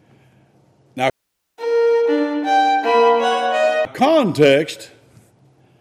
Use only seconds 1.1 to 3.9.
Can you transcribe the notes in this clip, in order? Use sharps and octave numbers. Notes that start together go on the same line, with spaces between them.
A#4
D4
G5
A#3 B5
C#5 F#5
D#5